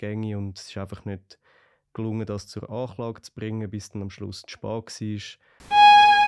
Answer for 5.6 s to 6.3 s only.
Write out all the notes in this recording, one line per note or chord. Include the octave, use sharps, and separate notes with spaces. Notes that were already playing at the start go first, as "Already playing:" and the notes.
G#5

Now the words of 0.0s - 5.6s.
ginge und es ist einfach nicht gelungen, das zur Anklage zu bringen, bis dann am Schluss zu spät war.